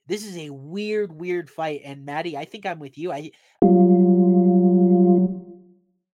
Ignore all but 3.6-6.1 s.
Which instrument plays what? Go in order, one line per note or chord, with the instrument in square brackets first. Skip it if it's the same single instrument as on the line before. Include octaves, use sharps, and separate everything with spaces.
[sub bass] F#3 [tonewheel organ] G3 F4